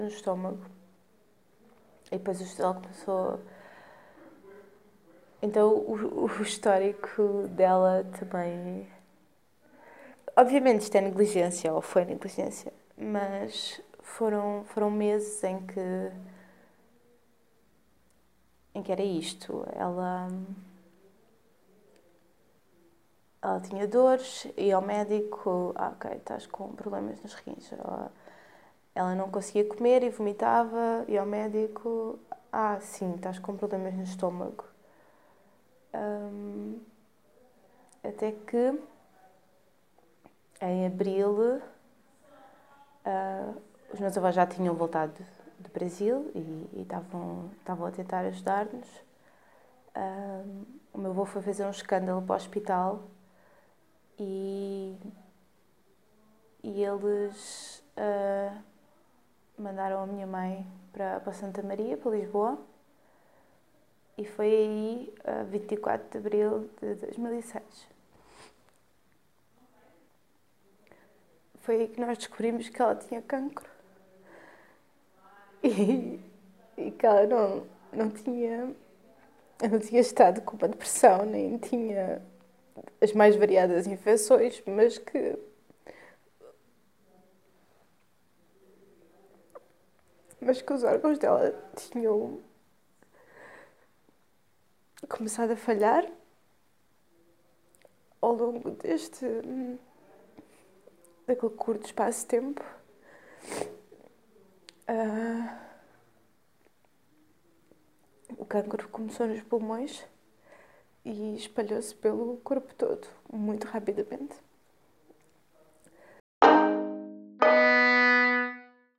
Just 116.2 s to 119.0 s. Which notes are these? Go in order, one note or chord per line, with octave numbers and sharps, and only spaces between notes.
G#3 C4 D#4
B3 D#5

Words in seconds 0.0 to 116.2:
no estômago. E depois ela começou. Então o, o histórico dela também. Obviamente isto é negligência, ou foi negligência, mas foram, foram meses em que em que era isto. Ela, ela tinha dores, ia ao médico, ah, ok, estás com problemas nos rins. Ela, não conseguia comer e vomitava, ia ao médico, ah, sim, estás com problemas no estômago. Um, até que em abril uh, os meus avós já tinham voltado do Brasil e, estavam a tentar ajudar-nos. Um, o meu avô foi fazer um escândalo para o hospital e, e eles uh, mandaram a minha mãe para, para Santa Maria, para Lisboa. E foi aí, uh, 24 de abril de 2006. Foi aí que nós descobrimos que ela tinha cancro e, e que ela não, não tinha não tinha estado com uma depressão, nem tinha as mais variadas infecções, mas que mas que os órgãos dela tinham começado a falhar ao longo deste daquele curto espaço de tempo Uh, o cancro começou nos pulmões e espalhou-se pelo corpo todo, muito rapidamente.